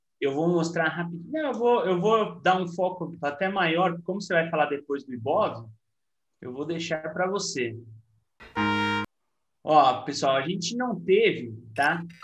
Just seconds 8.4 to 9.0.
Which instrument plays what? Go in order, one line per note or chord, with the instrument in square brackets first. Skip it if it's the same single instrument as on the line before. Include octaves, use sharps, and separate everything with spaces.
[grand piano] G#2 [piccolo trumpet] A#4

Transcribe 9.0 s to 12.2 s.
Ó, pessoal, a gente não teve, tá?